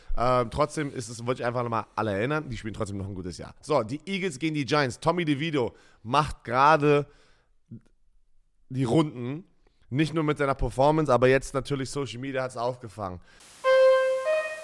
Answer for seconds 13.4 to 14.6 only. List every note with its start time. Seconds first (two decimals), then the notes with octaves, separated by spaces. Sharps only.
13.65 C5
14.25 D#5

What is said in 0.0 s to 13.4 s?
ähm, trotzdem ist es, wollte ich einfach nochmal alle erinnern, die spielen trotzdem noch ein gutes Jahr. So, die Eagles gegen die Giants. Tommy DeVito macht gerade die Runden. Nicht nur mit seiner Performance, aber jetzt natürlich Social Media hat es aufgefangen.